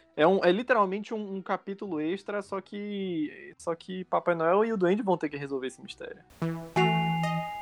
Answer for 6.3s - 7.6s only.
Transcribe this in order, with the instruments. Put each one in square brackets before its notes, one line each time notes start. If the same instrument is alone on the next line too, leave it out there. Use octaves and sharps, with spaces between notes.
[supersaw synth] E3
[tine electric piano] E3 [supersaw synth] A3 F#4 [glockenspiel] G#5 C7 F7
[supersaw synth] D#5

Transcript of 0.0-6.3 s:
É, um, é literalmente um, um capítulo extra, só que. Só que Papai Noel e o Duende vão ter que resolver esse mistério.